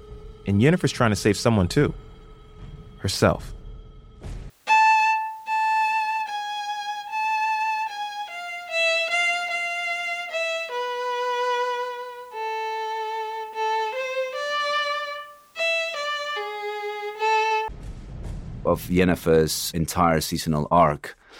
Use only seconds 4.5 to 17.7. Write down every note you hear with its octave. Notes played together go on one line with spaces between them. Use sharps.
A5
A5
G#5
A5
G#5
F5
E5
F5
F5
E5
B4
A4
A4
C5
D5
E5
D5
G#4
A4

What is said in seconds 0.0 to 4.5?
And Yennefer's trying to save someone too herself.